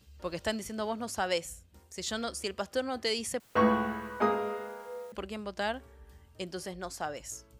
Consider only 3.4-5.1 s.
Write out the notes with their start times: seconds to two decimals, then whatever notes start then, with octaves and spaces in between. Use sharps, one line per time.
3.55 C#2 A2 B4 C#6
4.20 G#3 A#3 D#6